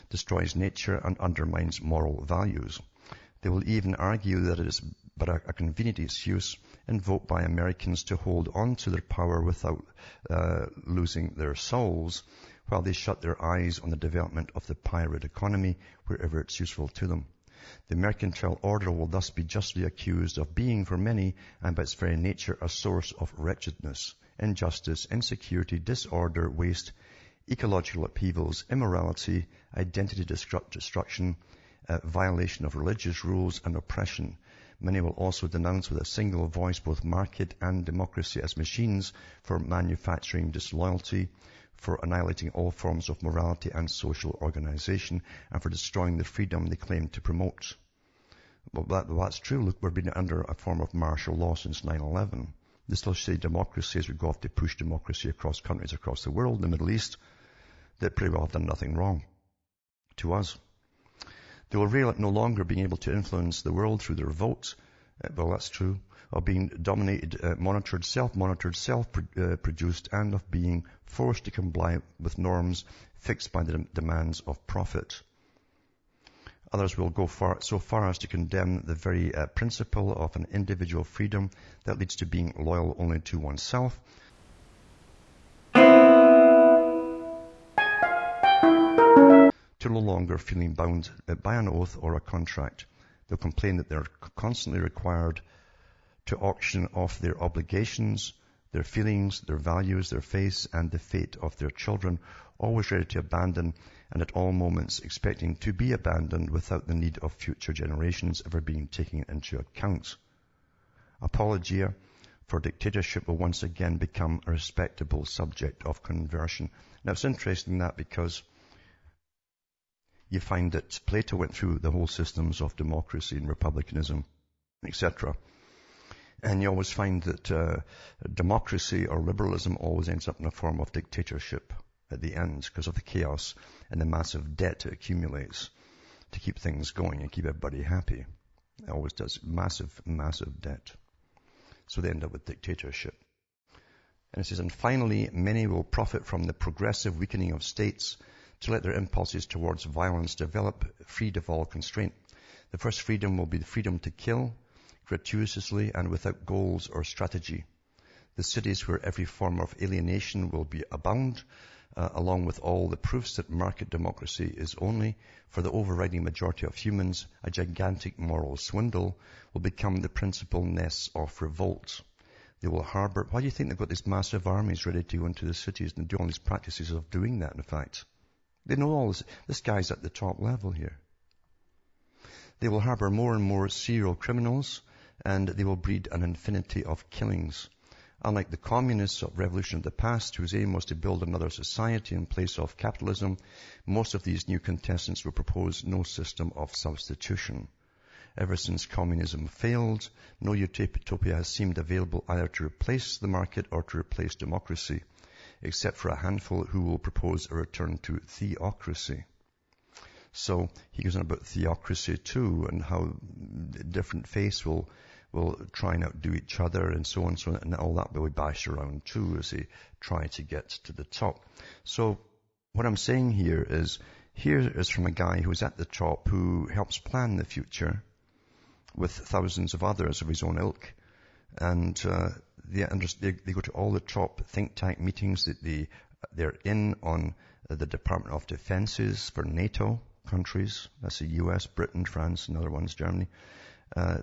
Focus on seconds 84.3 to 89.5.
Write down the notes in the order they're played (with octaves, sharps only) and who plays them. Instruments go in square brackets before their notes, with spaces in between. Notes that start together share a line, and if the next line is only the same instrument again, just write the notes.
[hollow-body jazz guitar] B3 C4 E4
[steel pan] G#5
F5
G5
E4
A#4
C#4
E5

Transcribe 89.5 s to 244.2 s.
to no longer feeling bound uh, by an oath or a contract. They'll complain that they're constantly required to auction off their obligations, their feelings, their values, their faith, and the fate of their children, always ready to abandon and at all moments expecting to be abandoned without the need of future generations ever being taken into account. Apologia for dictatorship will once again become a respectable subject of conversion. Now it's interesting that because you find that Plato went through the whole systems of democracy and republicanism, etc. And you always find that uh, democracy or liberalism always ends up in a form of dictatorship at the end because of the chaos and the massive debt it accumulates to keep things going and keep everybody happy. It always does. Massive, massive debt. So they end up with dictatorship. And it says, and finally, many will profit from the progressive weakening of states to let their impulses towards violence develop, freed of all constraint. The first freedom will be the freedom to kill, gratuitously and without goals or strategy. The cities where every form of alienation will be abound, uh, along with all the proofs that market democracy is only, for the overriding majority of humans, a gigantic moral swindle, will become the principal nests of revolt. They will harbor, why do you think they've got these massive armies ready to go into the cities and do all these practices of doing that, in fact? They know all this. This guy's at the top level here. They will harbor more and more serial criminals, and they will breed an infinity of killings. Unlike the communists of revolution of the past, whose aim was to build another society in place of capitalism, most of these new contestants will propose no system of substitution. Ever since communism failed, no utopia has seemed available either to replace the market or to replace democracy, except for a handful who will propose a return to theocracy. So he goes on about theocracy too and how different faiths will will try and outdo each other and so on, and so on, and all that will be bashed around too as they try to get to the top. So what I'm saying here is, here is from a guy who's at the top who helps plan the future with thousands of others of his own ilk. And uh, they, they, they go to all the top think tank meetings that they, they're in on the Department of Defenses for NATO countries. That's the US, Britain, France, and other ones, Germany. Uh,